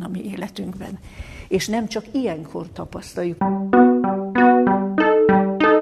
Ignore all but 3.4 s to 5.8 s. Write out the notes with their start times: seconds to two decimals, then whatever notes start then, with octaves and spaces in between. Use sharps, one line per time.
3.41 G3
3.73 B3 F#4
4.04 G3
4.35 B3 F#4
4.67 G3
4.98 D#4 A4
5.29 G3
5.60 D#4 A4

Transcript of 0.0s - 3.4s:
a mi életünkben. És nem csak ilyenkor tapasztaljuk,